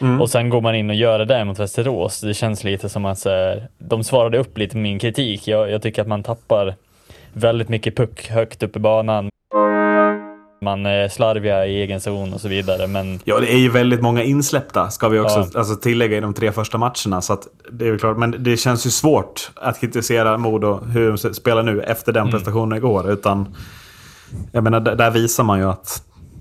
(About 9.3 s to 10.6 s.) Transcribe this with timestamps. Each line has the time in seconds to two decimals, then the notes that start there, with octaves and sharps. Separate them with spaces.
9.52 G#3 D#4 C5
9.95 D#5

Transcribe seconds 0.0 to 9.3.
Och sen går man in och gör det där mot Västerås. Det känns lite som att här, de svarade upp lite min kritik. Jag, jag tycker att man tappar väldigt mycket puck högt upp i banan.